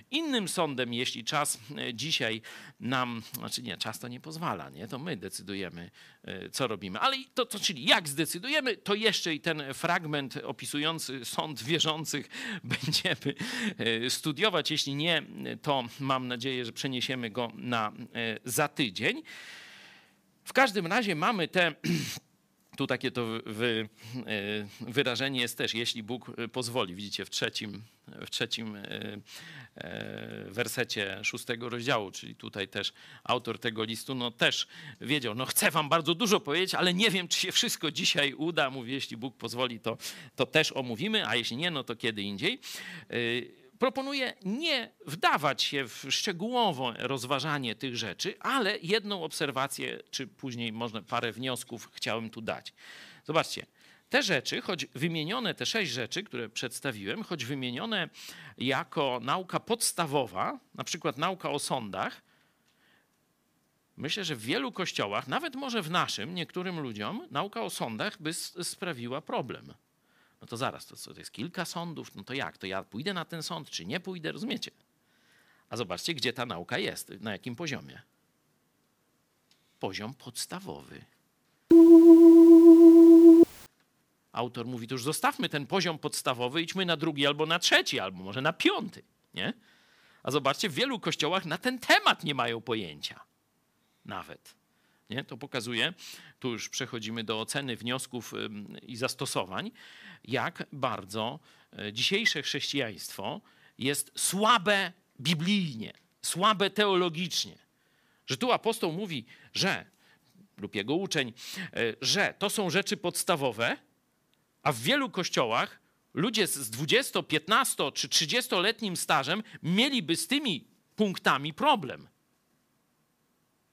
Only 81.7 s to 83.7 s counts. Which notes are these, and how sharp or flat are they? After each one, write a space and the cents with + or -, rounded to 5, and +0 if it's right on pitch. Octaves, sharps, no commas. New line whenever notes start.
E4 +15